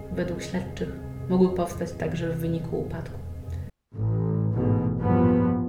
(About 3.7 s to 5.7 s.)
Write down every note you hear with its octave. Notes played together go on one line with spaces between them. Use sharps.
A1
A1 G#2 B2
E2 G2 A#2 F3 B3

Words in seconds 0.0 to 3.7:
według śledczych, mogły powstać także w wyniku upadku.